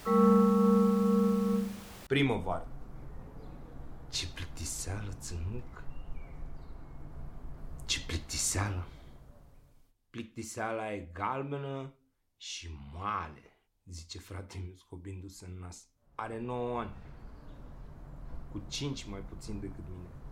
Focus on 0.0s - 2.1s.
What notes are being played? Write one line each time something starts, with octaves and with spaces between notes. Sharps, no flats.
G3 A3 A#4 C#6 E6